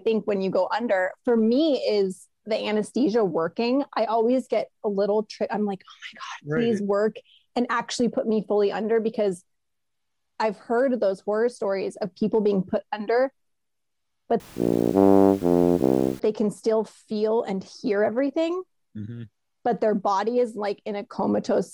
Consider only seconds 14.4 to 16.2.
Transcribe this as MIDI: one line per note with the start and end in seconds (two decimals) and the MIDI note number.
14.57 14.89 34
14.94 15.31 43
15.42 15.75 41
15.80 16.09 36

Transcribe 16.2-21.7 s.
they can still feel and hear everything hmm but their body is like in a comatose